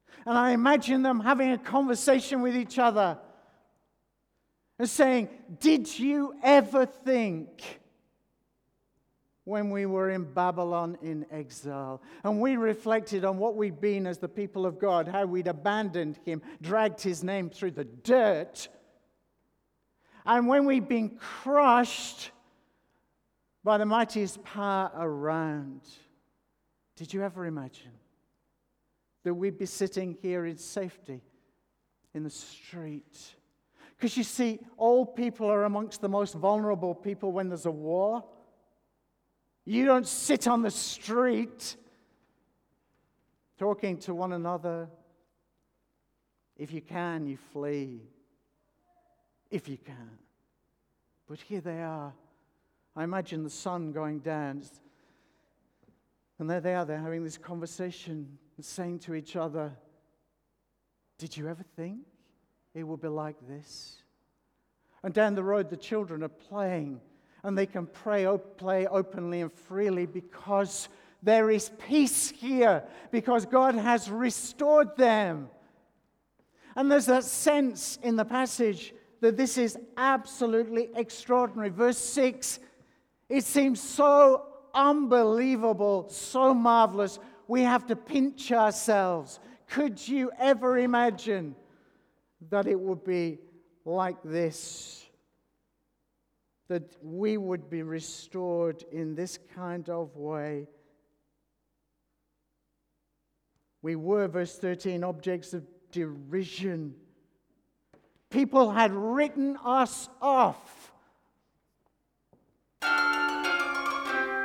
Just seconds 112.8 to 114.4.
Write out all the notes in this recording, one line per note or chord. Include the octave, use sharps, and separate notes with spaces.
D4 F#4 A4 F6
F6
F6
F#6
C#4 F4 F6
D6
C#6
D6
C#6
C4 E4 G4